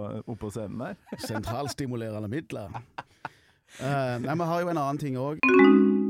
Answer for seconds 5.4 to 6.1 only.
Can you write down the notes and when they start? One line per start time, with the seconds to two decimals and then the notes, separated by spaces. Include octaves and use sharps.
5.43 C4
5.49 F#4
5.54 C#4
5.59 G#3
5.64 D#4